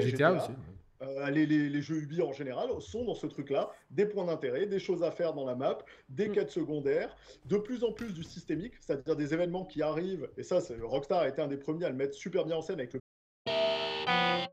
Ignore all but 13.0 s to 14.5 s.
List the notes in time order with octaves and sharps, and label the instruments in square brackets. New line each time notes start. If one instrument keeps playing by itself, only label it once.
[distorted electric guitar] G4 A#4 [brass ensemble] E5
[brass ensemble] F3 [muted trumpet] B3 [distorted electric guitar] C#5 G5